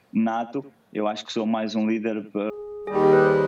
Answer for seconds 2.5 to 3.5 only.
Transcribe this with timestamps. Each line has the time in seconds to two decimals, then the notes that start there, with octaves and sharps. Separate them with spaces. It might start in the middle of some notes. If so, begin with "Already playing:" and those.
Already playing: G#4
2.87 D#2 D#3 G3 G#4
2.95 G4
3.04 G#4
3.13 B4
3.27 C5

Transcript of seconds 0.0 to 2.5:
nato, eu acho que sou mais um líder